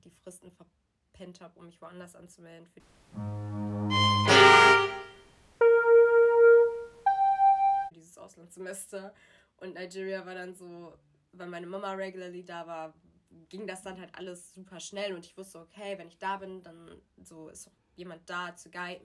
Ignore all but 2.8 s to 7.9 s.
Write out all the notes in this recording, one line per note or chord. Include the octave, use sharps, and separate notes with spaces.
G#2
C6
C3 F#3 G#3 G4 A#4
A#4
G5